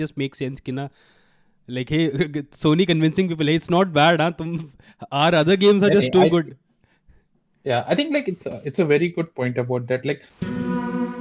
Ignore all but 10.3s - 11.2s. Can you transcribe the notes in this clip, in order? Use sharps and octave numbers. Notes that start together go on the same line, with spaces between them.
F3 F#3 A#3 B3